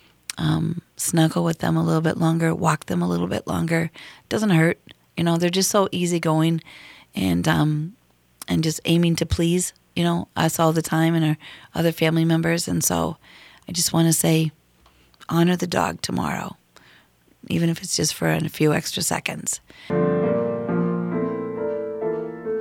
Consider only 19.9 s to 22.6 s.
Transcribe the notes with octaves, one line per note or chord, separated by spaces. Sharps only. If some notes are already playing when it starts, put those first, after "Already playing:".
Already playing: G2 D3 F3 A3 C4
A#2 G3 A#3
A#2 F3 A#3
A#2 A3 C4 E4
A3 E4 A#4 D5
E3 A#3 F4 A4 E5
A3